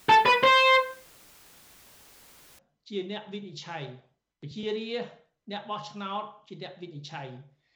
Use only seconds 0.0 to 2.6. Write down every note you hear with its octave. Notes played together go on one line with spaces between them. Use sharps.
A4
B4
C5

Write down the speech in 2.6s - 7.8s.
ជាអ្នកវិនិច្ឆ័យពជារាអ្នកបោះឆ្នោតជាអ្នកវិនិច្ឆ័យ